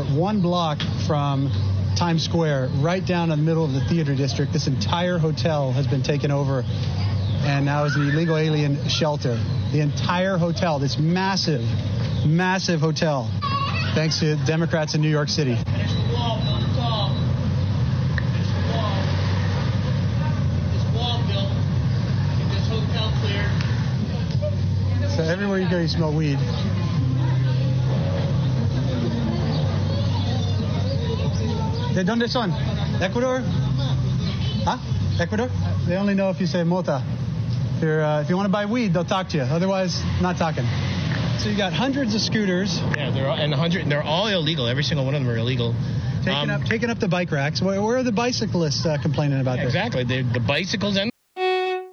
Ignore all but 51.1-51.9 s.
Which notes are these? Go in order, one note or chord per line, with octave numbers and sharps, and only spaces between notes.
F#4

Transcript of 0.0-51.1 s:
one block from Times Square, right down in the middle of the theater district. This entire hotel has been taken over and now is an illegal alien shelter. The entire hotel, this massive, massive hotel, thanks to Democrats in New York City. So everywhere you go, you smell weed. ¿De dónde son? Ecuador? Huh? Ecuador? They only know if you say mota. If, you're, uh, if you want to buy weed, they'll talk to you. Otherwise, not talking. So you got hundreds of scooters Yeah, they're all, and 100. They're all illegal. Every single one of them are illegal. Taking Um, up taking up the bike racks. Where, where are the bicyclists uh, complaining about Yeah, this? exactly. The, the bicycles and